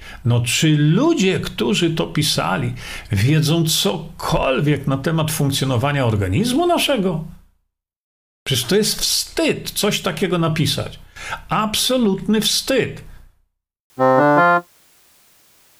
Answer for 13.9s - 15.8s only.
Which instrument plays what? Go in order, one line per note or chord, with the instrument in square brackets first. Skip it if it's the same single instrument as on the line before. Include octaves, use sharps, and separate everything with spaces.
[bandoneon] C3 C4
D3 D4
F3 F4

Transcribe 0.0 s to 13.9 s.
No, czy ludzie, którzy to pisali, wiedzą cokolwiek na temat funkcjonowania organizmu naszego? Przecież to jest wstyd coś takiego napisać. Absolutny wstyd